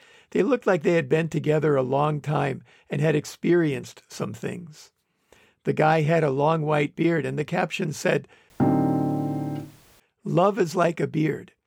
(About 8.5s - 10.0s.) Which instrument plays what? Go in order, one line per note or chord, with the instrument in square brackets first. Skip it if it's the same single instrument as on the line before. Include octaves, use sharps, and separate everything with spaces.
[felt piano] A2 D3 F#3 C4 D#4